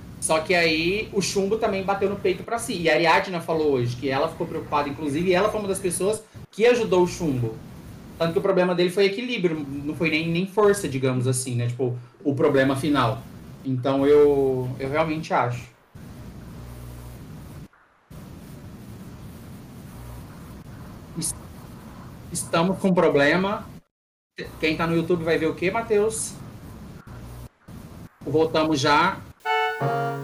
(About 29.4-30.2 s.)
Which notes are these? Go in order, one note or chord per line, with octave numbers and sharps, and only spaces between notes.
A4 F#5
C#3 A#3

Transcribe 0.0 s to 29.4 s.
Só que aí o chumbo também bateu no peito para si. E a Ariadna falou hoje que ela ficou preocupada, inclusive, e ela foi uma das pessoas que ajudou o chumbo. Tanto que o problema dele foi equilíbrio, não foi nem, nem força, digamos assim, né? Tipo, o problema final. Então eu, eu realmente acho. Estamos com problema. Quem tá no YouTube vai ver o que, Matheus? Voltamos já.